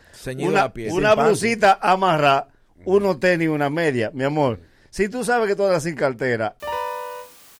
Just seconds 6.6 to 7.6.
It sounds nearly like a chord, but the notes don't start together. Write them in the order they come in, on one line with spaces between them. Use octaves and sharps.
D5 A#5 B4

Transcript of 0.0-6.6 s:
Ceñido Una, la piel. una blusita amarrada, unos tenis y una media. Mi amor, si tú sabes que tú andas sin cartera